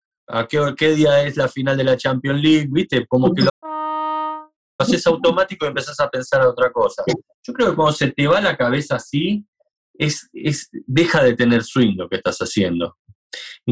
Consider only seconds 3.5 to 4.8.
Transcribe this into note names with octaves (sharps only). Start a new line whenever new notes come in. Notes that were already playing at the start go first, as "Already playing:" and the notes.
D#4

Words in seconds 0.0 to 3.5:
a qué, día es la final de la Champions League, ¿viste? Como que lo